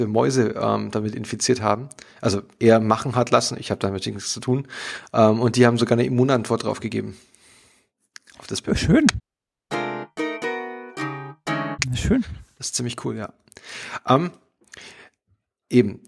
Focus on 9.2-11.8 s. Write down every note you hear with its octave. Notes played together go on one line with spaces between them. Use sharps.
C3 G#3 A3 D4 F4 A#4
A3 D#4 A#4
B3 F#4 A#4
C#3 E3 D#4 G4
D3 E3 G#3 A3 C#4 D#4